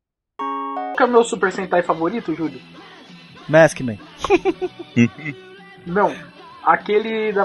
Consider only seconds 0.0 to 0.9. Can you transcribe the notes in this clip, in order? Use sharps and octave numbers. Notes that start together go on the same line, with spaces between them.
C#4 G#4 A#5 C#6
D#5 F#5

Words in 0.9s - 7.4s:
que é o meu Super Sentai favorito, Júlio? Maskman. Não. Aquele da